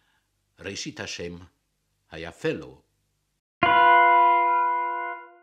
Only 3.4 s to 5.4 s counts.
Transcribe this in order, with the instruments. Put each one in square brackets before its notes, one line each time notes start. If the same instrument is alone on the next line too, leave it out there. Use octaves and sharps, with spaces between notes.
[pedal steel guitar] F4 B4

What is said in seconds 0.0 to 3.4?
ראשית השם היפה לו